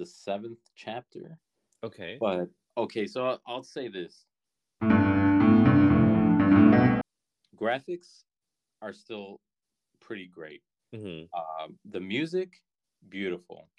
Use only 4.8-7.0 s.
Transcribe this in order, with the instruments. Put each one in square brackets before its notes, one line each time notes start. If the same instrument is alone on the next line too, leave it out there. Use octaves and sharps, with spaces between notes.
[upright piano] A2
[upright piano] G2 [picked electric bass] D4
[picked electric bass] D4
[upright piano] A2 [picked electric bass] B3
[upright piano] G2 [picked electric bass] C3
[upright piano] A2 [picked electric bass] F3
[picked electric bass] D4
[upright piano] G2 [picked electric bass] G3
[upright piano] G2
A2
[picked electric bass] C4
[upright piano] B2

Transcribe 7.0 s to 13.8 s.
graphics are still pretty great. hmm Um, the music, beautiful,